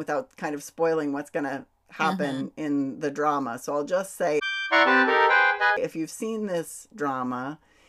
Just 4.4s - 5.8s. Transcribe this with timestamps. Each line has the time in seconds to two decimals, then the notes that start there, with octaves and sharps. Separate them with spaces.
4.42 D6 G6
4.72 E4 D5 F#5 A#5 C6 C#6
4.86 C4 G4 B4 A5
5.07 D#4 G4 A4 A#4
5.29 G#4 B4 C5 G5
5.60 G#4 B4 D#5 G#5